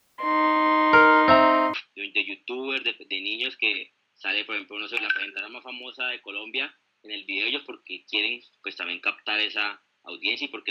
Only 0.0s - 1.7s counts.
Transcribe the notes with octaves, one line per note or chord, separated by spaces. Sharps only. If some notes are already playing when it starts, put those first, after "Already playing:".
D#4 C6
A#4
C4 E5 A#5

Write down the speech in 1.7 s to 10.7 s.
de, youtubers, de, de, niños que sale, por ejemplo, no sé, la presentadora más famosa de Colombia, en el video ellos porque quieren pues también captar esa audiencia y porque